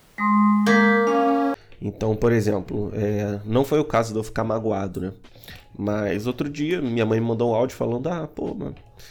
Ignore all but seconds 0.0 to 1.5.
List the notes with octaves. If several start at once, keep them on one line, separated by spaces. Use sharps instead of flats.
G#3 C6 D#6 A#6
A#3 G6 G#6 B6
C#4 F5 D6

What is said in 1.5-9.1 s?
Então, por exemplo, é, não foi o caso de eu ficar magoado, né? Mas outro dia minha mãe me mandou um áudio falando: Ah, pô, mano,